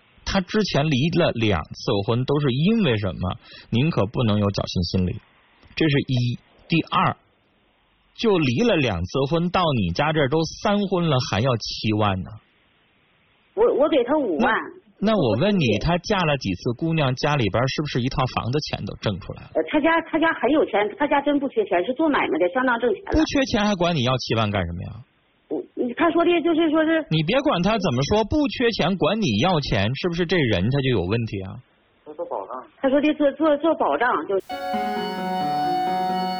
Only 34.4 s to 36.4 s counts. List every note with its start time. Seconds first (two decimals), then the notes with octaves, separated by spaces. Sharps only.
34.50 C#4 F#5
34.73 G#3
34.96 F#3
35.18 F#3
35.41 D3
35.63 F3
35.87 F#3
36.09 F#3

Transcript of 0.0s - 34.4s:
他之前离了两次婚，都是因为什么？您可不能有侥幸心理。这是一，第二。就离了两次婚，到你家这儿都三婚了，还要七万呢。我我给他五万。那我问你，他嫁了几次姑娘，家里边是不是一套房子钱都挣出来了？他家他家很有钱，他家真不缺钱，是做买卖的，相当挣钱。不缺钱还管你要七万干什么呀？我他说的就是说是。你别管他怎么说，不缺钱管你要钱，是不是这人他就有问题啊？做做保障。他说的做做做保障就是。